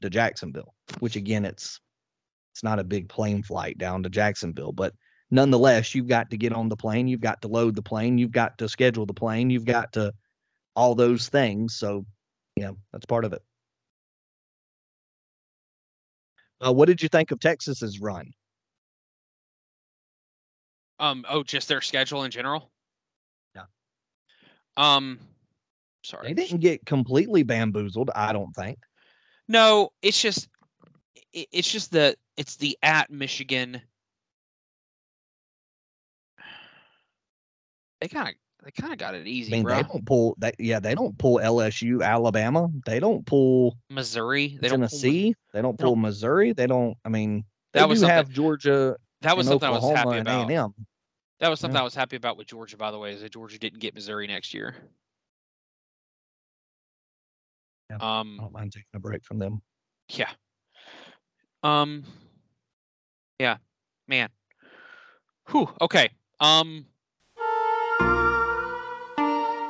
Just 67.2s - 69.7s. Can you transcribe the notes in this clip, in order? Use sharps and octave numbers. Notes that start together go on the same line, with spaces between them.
A4 A#4
B1 F4 D6
B4
D4 A#4